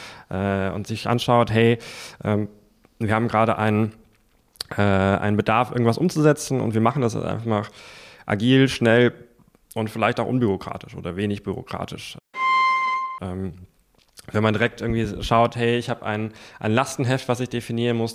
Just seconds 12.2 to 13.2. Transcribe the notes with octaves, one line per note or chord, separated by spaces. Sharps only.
C6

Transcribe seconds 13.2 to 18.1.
Ähm, wenn man direkt irgendwie schaut, hey, ich habe ein, ein Lastenheft, was ich definieren muss,